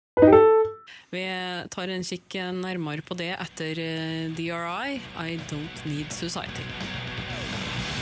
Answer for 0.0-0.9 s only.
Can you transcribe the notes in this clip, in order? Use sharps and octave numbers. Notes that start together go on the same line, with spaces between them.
B4
D#4
G4
A4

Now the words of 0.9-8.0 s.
Vi tar en kikk nærmere på det etter DRI, I Don't Need Society.